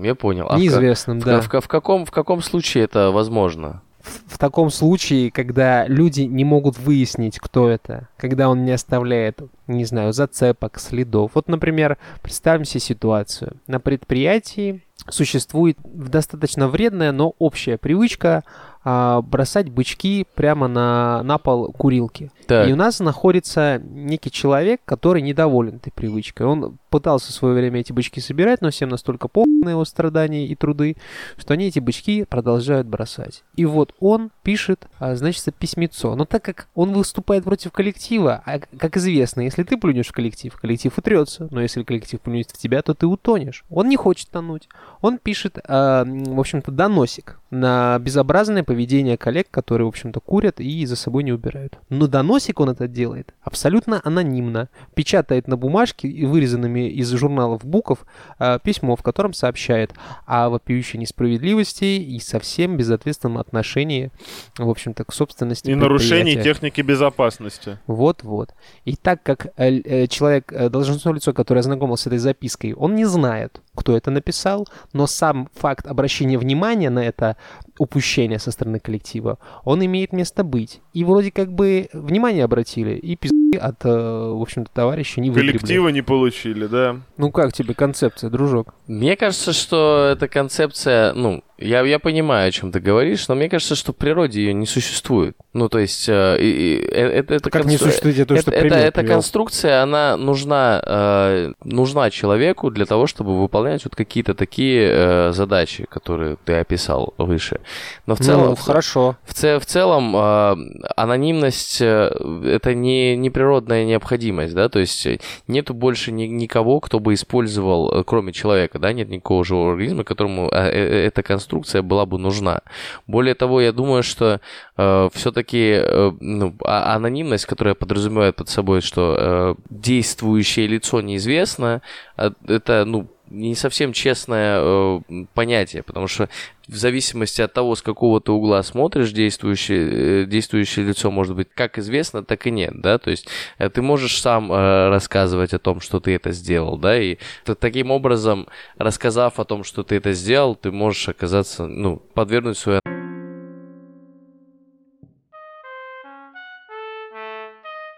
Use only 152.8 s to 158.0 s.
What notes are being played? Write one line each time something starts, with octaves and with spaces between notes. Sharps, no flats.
F3 C4 C#4 C#5
D#5
C5
C#4
F#5
A4
A3
D#5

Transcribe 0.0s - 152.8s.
Я понял. А в неизвестным, в, да. в ка- в каком, в каком случае это возможно? В, таком случае, когда люди не могут выяснить, кто это, когда он не оставляет, не знаю, зацепок, следов. Вот, например, представим себе ситуацию. На предприятии существует достаточно вредная, но общая привычка а, бросать бычки прямо на, на пол курилки. Так. И у нас находится некий человек, который недоволен этой привычкой. Он пытался в свое время эти бычки собирать, но всем настолько похуй на его страдания и труды, что они эти бычки продолжают бросать. И вот он пишет, а, значит, письмецо. Но так как он выступает против коллектива, а, как известно, если ты плюнешь в коллектив, коллектив утрется. Но если коллектив плюнет в тебя, то ты утонешь. Он не хочет тонуть. Он пишет, а, в общем-то, доносик на безобразное поведение коллег, которые, в общем-то, курят и за собой не убирают. Но доносик он это делает абсолютно анонимно. Печатает на бумажке вырезанными из журналов букв а, письмо, в котором сообщает о вопиющей несправедливости и совсем безответственном отношении, в общем-то, к собственности И нарушении техники безопасности. Вот-вот. И так как э, э, человек, э, должностное лицо, которое ознакомился с этой запиской, он не знает, кто это написал, но сам факт обращения внимания на это упущение со стороны коллектива, он имеет место быть. И вроде как бы внимание обратили, и пизды от, э, в общем-то, товарища не выгребли. Коллектива не получили, да. Ну как тебе концепция, дружок? Мне кажется, что эта концепция, ну, Я, я понимаю, о чем ты говоришь, но мне кажется, что в природе ее не существует. Ну, то есть, э, и- и- э, это, это Как не констру- существует, я это, что это- эта конструкция, она нужна, э, нужна человеку для того, чтобы выполнять вот какие-то такие э, задачи, которые ты описал выше. Но в целом, Ну, хорошо. в, в целом, э, анонимность э, это не, не природная необходимость, да, то есть э, нету больше ни- никого, кто бы использовал, э, кроме человека, да, нет никакого живого организма, которому э, э, эта конструкция была бы нужна. Более того, я думаю, что все-таки ну, а- анонимность, которая подразумевает под собой, что э, действующее лицо неизвестно, это, ну, не совсем честное э, понятие, потому что в зависимости от того, с какого ты угла смотришь, действующее, э, действующее лицо может быть как известно, так и нет, да, то есть э, ты можешь сам э, рассказывать о том, что ты это сделал, да, и таким образом, рассказав о том, что ты это сделал, ты можешь оказаться, ну, подвергнуть свою